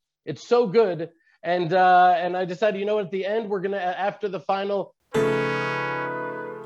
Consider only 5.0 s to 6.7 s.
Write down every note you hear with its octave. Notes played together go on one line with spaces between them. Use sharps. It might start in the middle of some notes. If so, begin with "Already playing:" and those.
C#3 F3 A3 C#4 D#4 A4 B4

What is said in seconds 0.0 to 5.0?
It's so good. And uh, and I decided, you know, at the end, we're gonna after the final